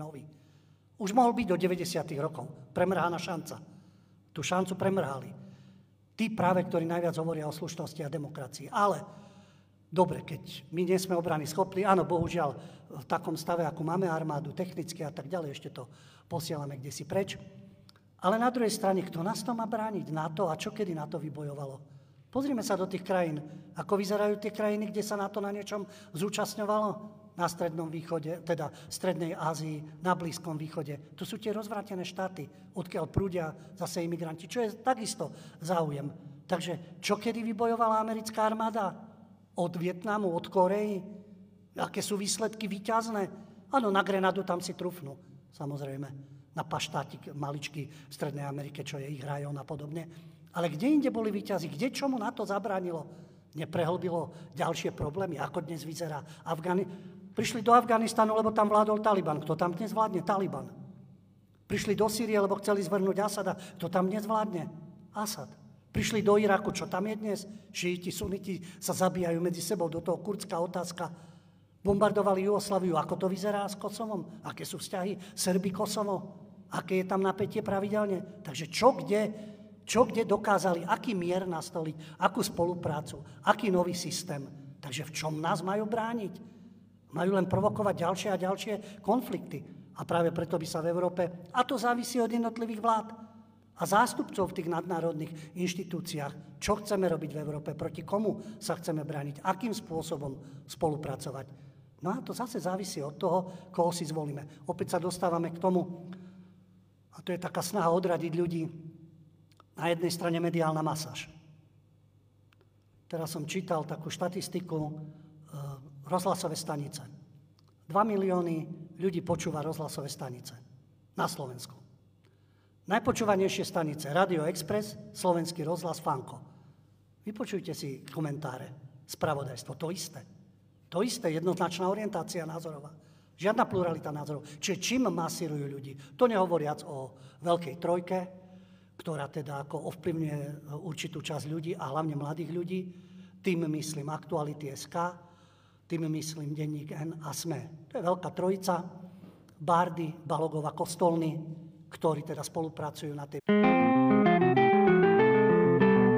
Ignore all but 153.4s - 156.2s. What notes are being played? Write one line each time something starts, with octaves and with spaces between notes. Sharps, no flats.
G#3
F3 C4
A#2
C3
G#3
F3 F4
C3 F#4
A2 G4
G#3
F3 F#4
A2 G4
C3 A4
G#3
F3
C3
G3 A4
B2